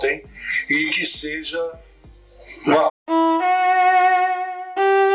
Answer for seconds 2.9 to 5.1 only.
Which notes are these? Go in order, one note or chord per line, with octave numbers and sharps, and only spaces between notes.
E4
F#4
G4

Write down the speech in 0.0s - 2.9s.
tem e que seja uma